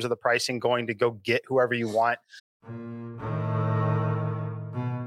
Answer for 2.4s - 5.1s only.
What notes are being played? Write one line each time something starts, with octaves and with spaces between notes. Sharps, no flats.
A#2
A2 D#3
B2